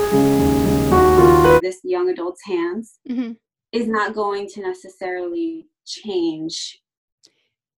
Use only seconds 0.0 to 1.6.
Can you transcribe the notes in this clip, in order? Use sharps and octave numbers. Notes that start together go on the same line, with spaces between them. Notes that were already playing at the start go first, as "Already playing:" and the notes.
Already playing: G#4
C#3 G#3
D#2
C#3 G#3
D#2 F#4
D#3 A#3 F4
B4